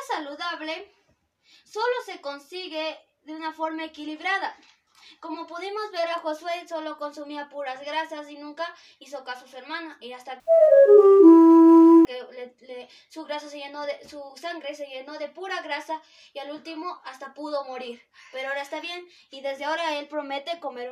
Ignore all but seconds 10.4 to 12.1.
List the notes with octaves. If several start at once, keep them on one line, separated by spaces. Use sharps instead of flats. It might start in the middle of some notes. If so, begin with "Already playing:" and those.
E5
D#5
C#5
G#4
G4
E4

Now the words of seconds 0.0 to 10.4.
saludable solo se consigue de una forma equilibrada. Como pudimos ver a Josué solo consumía puras grasas y nunca hizo caso a su hermana y hasta